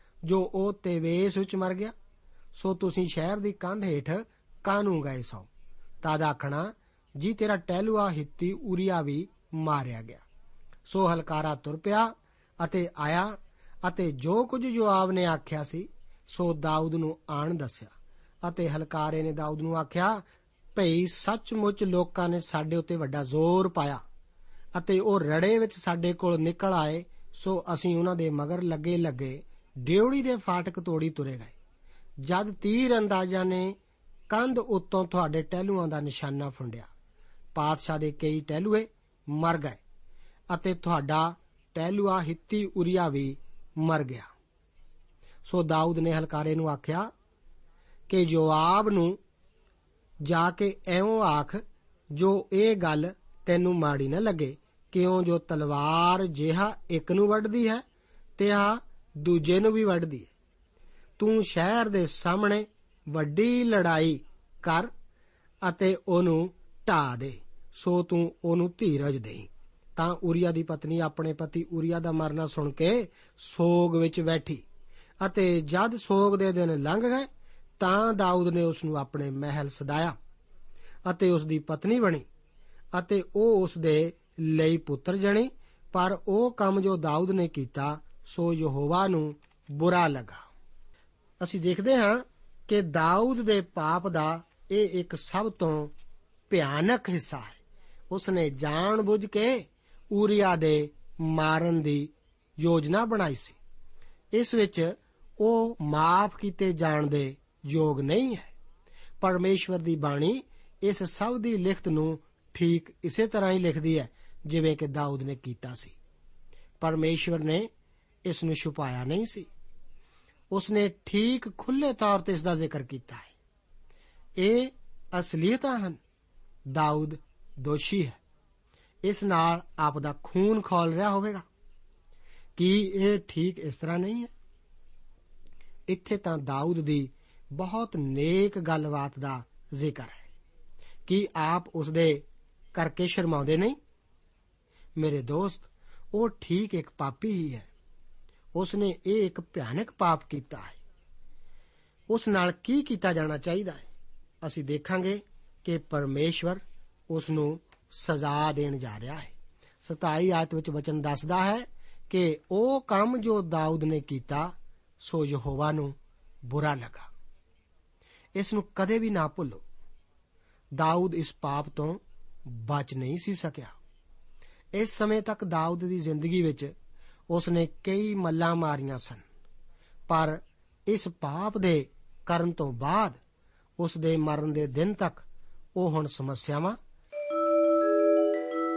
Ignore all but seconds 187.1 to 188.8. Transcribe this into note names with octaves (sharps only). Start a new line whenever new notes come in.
D5
E4
D5
E4
G#4
D5
F#5
B4
E4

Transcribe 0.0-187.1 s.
ਜੋ ਉਹ ਤੇਵੇਸ ਵਿੱਚ ਮਰ ਗਿਆ? ਸੋ ਤੁਸੀਂ ਸ਼ਹਿਰ ਦੀ ਕੰਧ ਹੇਠ ਕਾਨੂੰ ਗਏ ਸੋ? ਤਦ ਆਖਣਾ, ਜੀ ਤੇਰਾ ਟਹਿਲੂਆ ਹਿੱਤੀ ਉਰੀਆ ਵੀ ਮਾਰਿਆ ਗਿਆ। ਸੋ ਹਲਕਾਰਾ ਤੁਰ ਪਿਆ ਅਤੇ ਆਇਆ ਅਤੇ ਜੋ ਕੁਝ ਜਵਾਬ ਨੇ ਆਖਿਆ ਸੀ, ਸੋ ਦਾਊਦ ਨੂੰ ਆਣ ਦੱਸਿਆ ਅਤੇ ਹਲਕਾਰੇ ਨੇ ਦਾਊਦ ਨੂੰ ਆਖਿਆ, ਭਈ ਸੱਚਮੁੱਚ ਲੋਕਾਂ ਨੇ ਸਾਡੇ ਉੱਤੇ ਵੱਡਾ ਜ਼ੋਰ ਪਾਇਆ ਅਤੇ ਉਹ ਰੜੇ ਵਿੱਚ ਸਾਡੇ ਕੋਲ ਨਿਕਲ ਆਏ, ਸੋ ਅਸੀਂ ਉਹਨਾਂ ਦੇ ਮਗਰ ਲੱਗੇ ਲੱਗੇ ਡਿਉੜੀ ਦੇ ਫਾਟਕ ਤੋੜੀ ਤੁਰੇ ਗਏ। ਜਦ ਤੀਰ ਅੰਦਾਜ਼ਾਂ ਨੇ ਕੰਧ ਉੱਤੋਂ ਤੁਹਾਡੇ ਟਹਿਲੂਆਂ ਦਾ ਨਿਸ਼ਾਨਾ ਫੁੰਡਿਆ। ਪਾਤਸ਼ਾਹ ਦੇ ਕਈ ਟਹਿਲੂਏ ਮਰ ਗਏ ਅਤੇ ਤੁਹਾਡਾ ਟਹਿਲੂਆ ਹਿੱਤੀ ਉਰੀਆ ਵੀ ਮਰ ਗਿਆ। ਸੋ ਦਾਊਦ ਨੇ ਹਲਕਾਰੇ ਨੂੰ ਆਖਿਆ, ਕਿ ਜਵਾਬ ਨੂੰ ਜਾ ਕੇ ਐਵੇਂ ਆਖ, ਜੋ ਇਹ ਗੱਲ ਤੈਨੂੰ ਮਾੜੀ ਨਾ ਲੱਗੇ, ਕਿਉਂ ਜੋ ਤਲਵਾਰ ਜਿਹਾ ਇੱਕ ਨੂੰ ਵੱਢਦੀ ਹੈ, ਤੇ ਆ ਦੂਜੇ ਨੂੰ ਵੀ ਵੱਢਦੀ ਹੈ? ਤੂੰ ਸ਼ਹਿਰ ਦੇ ਸਾਹਮਣੇ ਵੱਡੀ ਲੜਾਈ ਕਰ ਅਤੇ ਉਹਨੂੰ ਢਾ ਦੇ। ਸੋ ਤੂੰ ਉਹਨੂੰ ਧੀਰਜ ਦੇ ਤਾਂ ਉਰੀਆ ਦੀ ਪਤਨੀ ਆਪਣੇ ਪਤੀ ਉਰੀਆ ਦਾ ਮਰਨਾ ਸੁਣ ਕੇ ਸੋਗ ਵਿੱਚ ਬੈਠੀ ਅਤੇ ਜਦ ਸੋਗ ਦੇ ਦਿਨ ਲੰਘ ਗਏ, ਤਾਂ ਦਾਊਦ ਨੇ ਉਸ ਨੂੰ ਆਪਣੇ ਮਹਿਲ ਸਦਾਇਆ ਅਤੇ ਉਸ ਦੀ ਪਤਨੀ ਬਣੀ ਅਤੇ ਉਹ ਉਸ ਦੇ ਲਈ ਪੁੱਤਰ ਜਣੀ, ਪਰ ਉਹ ਕੰਮ ਜੋ ਦਾਊਦ ਨੇ ਕੀਤਾ, ਸੋ ਯਹੋਵਾ ਨੂੰ ਬੁਰਾ ਲੱਗਾ। ਅਸੀਂ ਦੇਖਦੇ ਹਾਂ ਕਿ ਦਾਊਦ ਦੇ ਪਾਪ ਦਾ ਇਹ ਇੱਕ ਸਭ ਤੋਂ ਭਿਆਨਕ ਹਿੱਸਾ ਹੈ। ਉਸ ਨੇ ਜਾਣ ਬੁੱਝ ਕੇ ਊਰੀਆ ਦੇ ਮਾਰਨ ਦੀ ਯੋਜਨਾ ਬਣਾਈ ਸੀ। ਇਸ ਵਿੱਚ ਉਹ ਮਾਫ ਕੀਤੇ ਜਾਣ ਦੇ ਯੋਗ ਨਹੀਂ ਹੈ। ਪਰਮੇਸ਼ਵਰ ਦੀ ਬਾਣੀ ਇਸ ਸਭ ਦੀ ਲਿਖਤ ਨੂੰ ਠੀਕ ਇਸੇ ਤਰ੍ਹਾਂ ਹੀ ਲਿਖਦੀ ਹੈ, ਜਿਵੇਂ ਕਿ ਦਾਊਦ ਨੇ ਕੀਤਾ ਸੀ। ਪਰਮੇਸ਼ਵਰ ਨੇ ਇਸ ਨੂੰ ਛੁਪਾਇਆ ਨਹੀਂ ਸੀ। ਉਸ ਨੇ ਠੀਕ ਖੁੱਲੇ ਤੌਰ ਤੇ ਇਸ ਦਾ ਜ਼ਿਕਰ ਕੀਤਾ ਹੈ। ਇਹ ਅਸਲੀਅਤਾਂ ਹਨ। ਦਾਊਦ ਦੋਸ਼ੀ ਹੈ। ਇਸ ਨਾਲ ਆਪ ਦਾ ਖੂਨ ਖੋਲ ਰਿਹਾ ਹੋਵੇਗਾ। ਕੀ ਇਹ ਠੀਕ ਇਸ ਤਰ੍ਹਾਂ ਨਹੀਂ ਹੈ? ਇੱਥੇ ਤਾਂ ਦਾਊਦ ਦੀ ਬਹੁਤ ਨੇਕ ਗੱਲਬਾਤ ਦਾ ਜ਼ਿਕਰ ਹੈ। ਕੀ ਆਪ ਉਸ ਦੇ ਕਰਕੇ ਸ਼ਰਮਾਉਂਦੇ ਨਹੀਂ? ਮੇਰੇ ਦੋਸਤ, ਉਹ ਠੀਕ ਇੱਕ ਪਾਪੀ ਹੀ ਹੈ। ਉਸ ਨੇ ਇਹ ਇੱਕ ਭਿਆਨਕ ਪਾਪ ਕੀਤਾ ਹੈ। ਉਸ ਨਾਲ ਕੀ ਕੀਤਾ ਜਾਣਾ ਚਾਹੀਦਾ ਹੈ? ਅਸੀਂ ਦੇਖਾਂਗੇ ਕਿ ਪਰਮੇਸ਼ਵਰ ਉਸ ਨੂੰ ਸਜ਼ਾ ਦੇਣ ਜਾ ਰਿਹਾ ਹੈ। 27 ਆਇਤ ਵਿੱਚ ਵਚਨ ਦੱਸਦਾ ਹੈ ਕਿ ਉਹ ਕੰਮ ਜੋ ਦਾਊਦ ਨੇ ਕੀਤਾ, ਸੋ ਯਹੋਵਾ ਨੂੰ ਬੁਰਾ ਲੱਗਾ। ਇਸ ਨੂੰ ਕਦੇ ਵੀ ਨਾ ਭੁੱਲੋ। ਦਾਊਦ ਇਸ ਪਾਪ ਤੋਂ ਬਚ ਨਹੀਂ ਸੀ ਸਕਿਆ। ਇਸ ਸਮੇਂ ਤੱਕ ਦਾਊਦ ਦੀ ਜ਼ਿੰਦਗੀ ਵਿੱਚ ਉਸ ਨੇ ਕਈ ਮੱਲਾਂ ਮਾਰੀਆਂ ਸਨ। ਪਰ ਇਸ ਪਾਪ ਦੇ ਕਰਨ ਤੋਂ ਬਾਅਦ ਉਸ ਦੇ ਮਰਨ ਦੇ ਦਿਨ ਤੱਕ ਉਹ ਹੁਣ ਸਮੱਸਿਆਵਾਂ